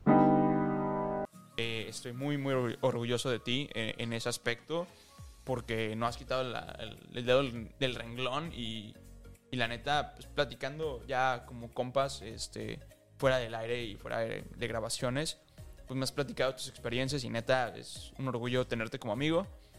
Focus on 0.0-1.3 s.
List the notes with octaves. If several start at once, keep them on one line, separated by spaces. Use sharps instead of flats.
D3 G3 B3 D#4 G4